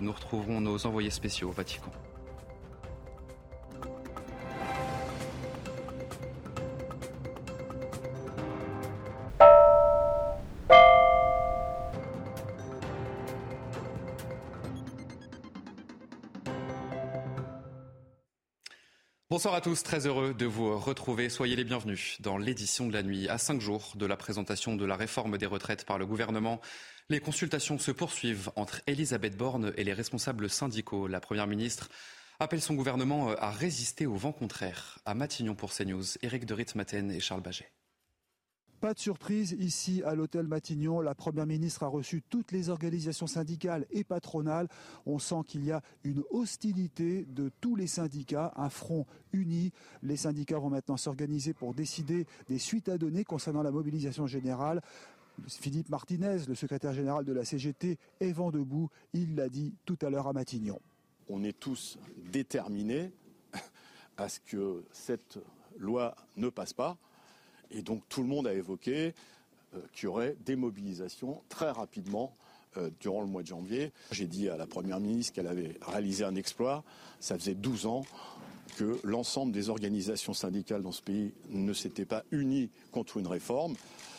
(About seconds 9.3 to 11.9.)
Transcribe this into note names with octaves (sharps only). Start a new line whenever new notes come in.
D5 E5 G5 A#5 E6
C5 E5 F5 D6 C7 G7